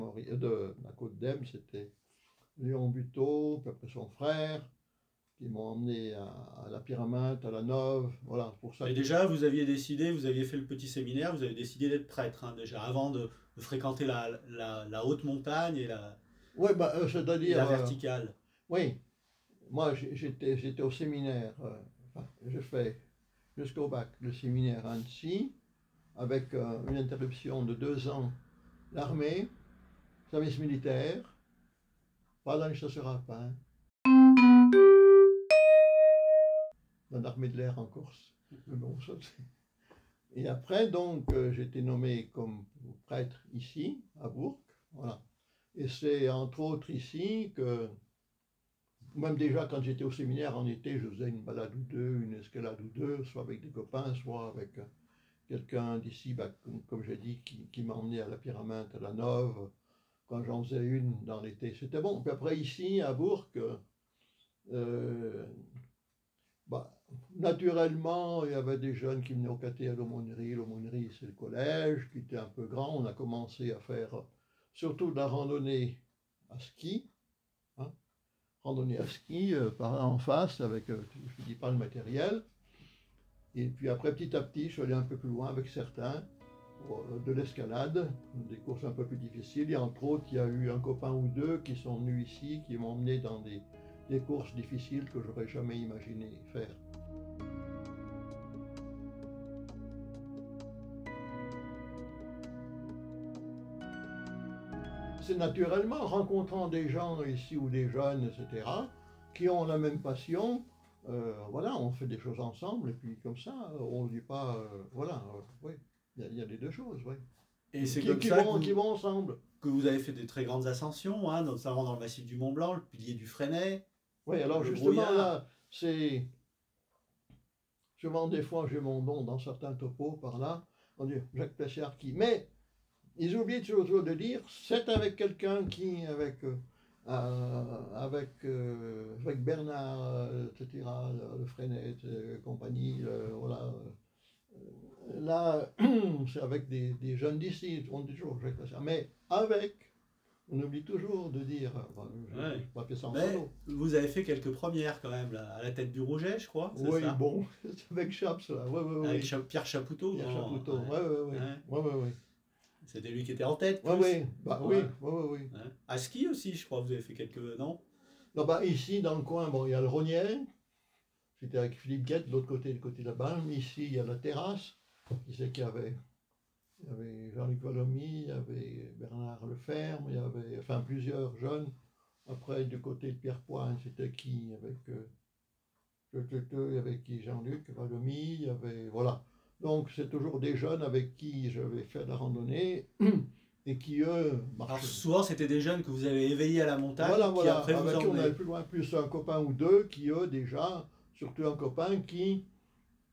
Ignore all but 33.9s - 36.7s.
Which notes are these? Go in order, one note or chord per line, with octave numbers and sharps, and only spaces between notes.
C4
B3
G4
D#5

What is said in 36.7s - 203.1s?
dans l'armée de l'air en Corse. Mais bon, ça, Et après, donc, euh, j'ai été nommé comme prêtre ici, à Bourg, voilà. Et c'est entre autres ici que même déjà, quand j'étais au séminaire en été, je faisais une balade ou deux, une escalade ou deux, soit avec des copains, soit avec euh, quelqu'un d'ici, bah, comme, comme j'ai dit, qui, qui m'a emmené à la Pyramide, à la Nove, quand j'en faisais une dans l'été. C'était bon. Puis après, ici, à Bourg, euh, bah, naturellement, il y avait des jeunes qui venaient au caté à l'aumônerie. L'aumônerie, c'est le collège, qui était un peu grand. On a commencé à faire surtout de la randonnée à ski randonnée à ski euh, par en face avec, euh, je ne dis pas le matériel. Et puis après, petit à petit, je suis allé un peu plus loin avec certains, euh, de l'escalade, des courses un peu plus difficiles. Et entre autres, il y a eu un copain ou deux qui sont venus ici, qui m'ont emmené dans des, des courses difficiles que j'aurais jamais imaginé faire. C'est naturellement rencontrant des gens ici ou des jeunes, etc., qui ont la même passion. euh, voilà, on fait des choses ensemble et puis comme ça, on ne dit pas, euh, voilà, euh, oui, il y, a- il y a les deux choses, oui. Et c'est Qui, comme qui ça vont, qui vont ensemble. que vous avez fait des très grandes ascensions, hein, notamment dans le massif du Mont Blanc, le pilier du Freinet. Oui, alors Le justement, brouillard. là, c'est. Souvent, des fois, j'ai mon nom dans certains topos par là. On dit Jacques Plessiard qui. Mais ils oublient toujours de dire c'est avec quelqu'un qui, avec. euh, euh, avec, euh, avec Bernard, etc., le, Freinet, compagnie, voilà. Là, c'est avec des, des jeunes d'ici, on dit toujours Jacques Plessiard. Mais avec, on oublie toujours de dire. je Ouais. fait ça en Mais vous avez fait quelques premières quand même, là, à la tête du Rouget, je crois. Oui, ça bon, avec Chaps, là. Ouais, ouais. Avec Cha- Pierre Chapoutot. Pierre Chapoutot. Ouais, ouais, ouais. C'était lui qui était en tête. Plus. ouais. Bah oui, ouais. Ouais. À ski aussi, je crois, vous avez fait quelques. Non? Non, bah, ici, dans le coin, bon, il y a le Rognier. C'était avec Philippe Guette, de l'autre côté, le côté de la Balme. Ici, il y a la terrasse. Qui c'est qu'il y avait? Il y avait Jean-Luc Valomy, il y avait Bernard Leferme, il y avait, enfin, plusieurs jeunes. Après, du côté de Pierre Poin, c'était qui? Avec, euh, il y avait qui? Jean-Luc Valomy, il y avait, voilà. Donc, c'est toujours des jeunes avec qui je vais faire de la randonnée et qui, eux, Alors souvent, c'était des jeunes que vous avez éveillés à la montagne, Voilà, qui voilà, après vous avec qui on allait plus loin, plus un copain ou deux qui, eux, déjà, surtout un copain qui,